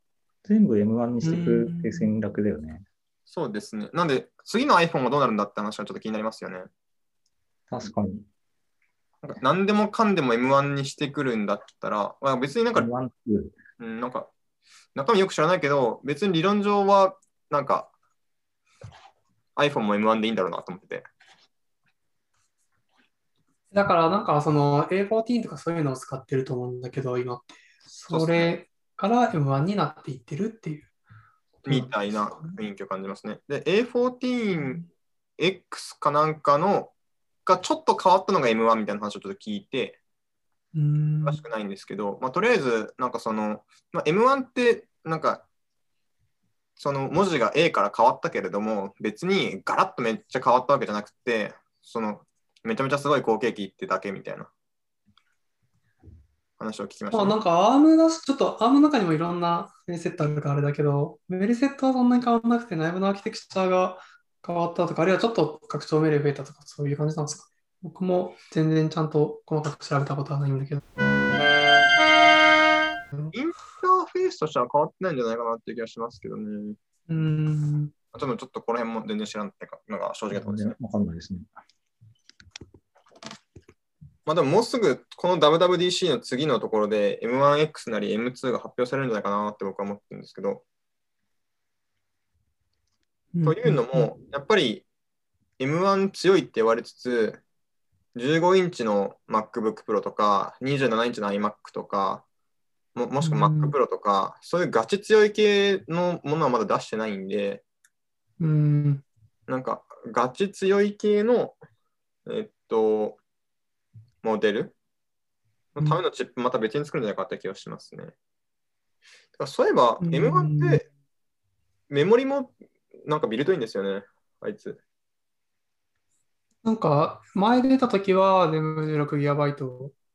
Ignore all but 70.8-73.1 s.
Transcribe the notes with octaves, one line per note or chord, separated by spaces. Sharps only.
C#2 B4
D3 F5 G6
D#4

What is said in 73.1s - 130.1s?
インターフェースとしては変わってないんじゃないかなっていう気がしますけどね。うん。ちょっとちょっとこの辺も全然知らんってかのが正直なところですね。わかんないですね。まあでももうすぐこの WWDC の次のところで M1X なり M2 が発表されるんじゃないかなって僕は思ってるんですけど、というのも、やっぱり M1 強いって言われつつ、15インチの MacBook Pro とか、27インチの iMac とか、ももしくは Mac Pro とか、そういうガチ強い系のものはまだ出してないんで、うん。なんかガチ強い系の、えっと、モデルのためのチップまた別に作るんじゃないかって気がしますね。だか らそういえば、うん M1 って メモリもなんかビルドインですよね、あいつ。なんか、前出た時は 16GB